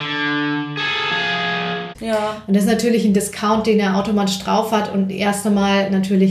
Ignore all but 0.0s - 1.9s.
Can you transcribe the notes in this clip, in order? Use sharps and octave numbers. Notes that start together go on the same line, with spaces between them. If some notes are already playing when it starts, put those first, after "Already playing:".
D3
G#4 A4
F3 G#4